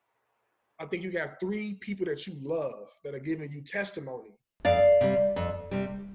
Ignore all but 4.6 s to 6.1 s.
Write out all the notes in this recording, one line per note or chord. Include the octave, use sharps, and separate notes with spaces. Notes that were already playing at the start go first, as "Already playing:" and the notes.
F2 D5 F5
C3 G3
F2
C3 G3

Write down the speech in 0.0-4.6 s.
I think you got three people that you love that are giving you testimony